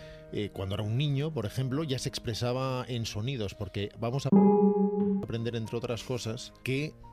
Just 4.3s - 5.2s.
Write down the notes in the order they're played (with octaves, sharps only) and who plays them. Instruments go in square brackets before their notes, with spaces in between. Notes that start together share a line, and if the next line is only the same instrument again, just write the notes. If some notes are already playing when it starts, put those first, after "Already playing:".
[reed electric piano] G3 G#4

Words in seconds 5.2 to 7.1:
aprender, entre otras cosas, que